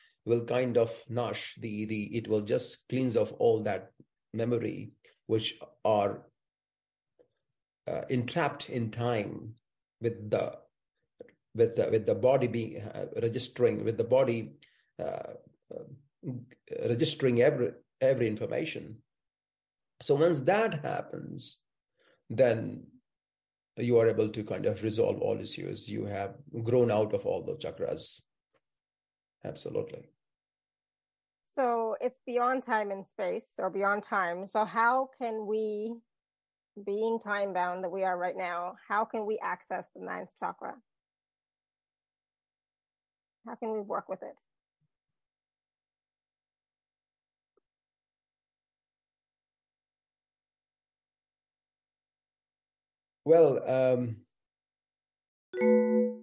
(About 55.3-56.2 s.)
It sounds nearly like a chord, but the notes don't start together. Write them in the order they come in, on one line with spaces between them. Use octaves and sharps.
F#4 B4 A3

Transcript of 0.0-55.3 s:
will kind of nosh the the it will just cleanse off all that memory which are uh, entrapped in time with the with the, with the body being uh, registering with the body uh, registering every every information. So once that happens then you are able to kind of resolve all issues. You have grown out of all the chakras. Absolutely. So it's beyond time and space or beyond time. So how can we being time bound that we are right now how can we access the ninth chakra? How can we work with it? Well, um,